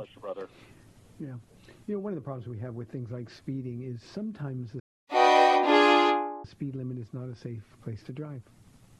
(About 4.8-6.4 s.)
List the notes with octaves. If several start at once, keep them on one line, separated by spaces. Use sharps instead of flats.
D4 F#4 B4 D#5 G5
D4 F4 G#4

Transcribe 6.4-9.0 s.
speed limit is not a safe place to drive.